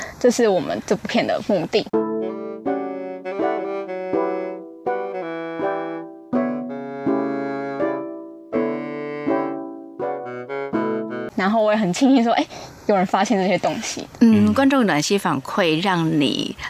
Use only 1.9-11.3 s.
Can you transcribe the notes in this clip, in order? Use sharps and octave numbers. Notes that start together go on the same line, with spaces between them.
A3 E4 A4
F#3
G3
F#3 C#4 G4 D5 F#5
F#3
G3
A3 E4 G4 D5 F#5
F#3
G3
F#3
E4 G4 B4 F#5
G3 F#4 B4 F#5
F#3
E3
E4 G4 D5 G5
D3 B3 F#4 C#5 E5
C#3
A3 C#4 E4 G4
E4 G4 D5
D3 B3 E4 A4 C#5 E5
C#4 E4 G4 C#5 G5
C#3 F#4 B4 D5 F#5
B2
C#3
B2 A3 E4 A4
B2